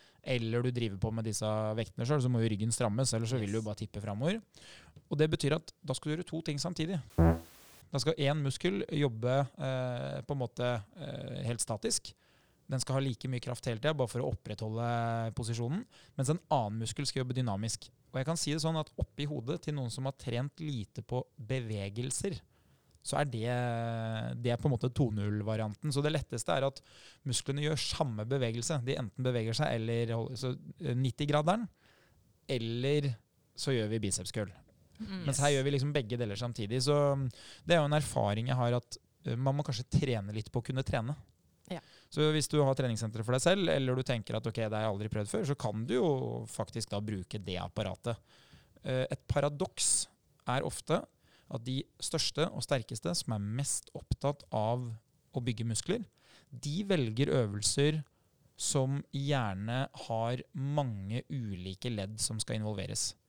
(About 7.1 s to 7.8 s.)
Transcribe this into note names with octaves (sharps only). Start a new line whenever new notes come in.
E2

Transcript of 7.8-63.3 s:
Da skal én muskel jobbe eh, på en måte eh, helt statisk. Den skal ha like mye kraft hele tida, bare for å opprettholde posisjonen. Mens en annen muskel skal jobbe dynamisk. Og jeg kan si det sånn at oppi hodet til noen som har trent lite på bevegelser, så er det, det er på en måte 2.0-varianten. Så det letteste er at musklene gjør samme bevegelse. De enten beveger seg eller 90-graderen, eh, eller så gjør vi bicepskøll. Mm, Mens her gjør vi liksom begge deler samtidig. Så mm, det er jo en erfaring jeg har at eh, man må kanskje trene litt på å kunne trene. Ja. Så hvis du har treningssenteret for deg selv, eller du tenker at ok, det har jeg aldri prøvd før, så kan du jo faktisk da bruke det apparatet. Eh, et paradoks er ofte at de største og sterkeste som er mest opptatt av å bygge muskler, de velger øvelser som gjerne har mange ulike ledd som skal involveres.